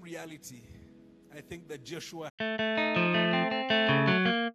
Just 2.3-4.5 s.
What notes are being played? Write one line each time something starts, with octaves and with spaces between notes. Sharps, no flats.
A3
A3
D#4
F3
A3
C4
C4
A3
C#3
F#3
A#3